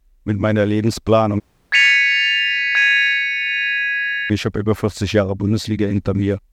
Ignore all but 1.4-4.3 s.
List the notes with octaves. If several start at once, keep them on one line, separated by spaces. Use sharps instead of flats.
G#6 A6 B6 C#7 D#7 F7
G#6 D#7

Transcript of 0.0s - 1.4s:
mit meiner Lebensplanung.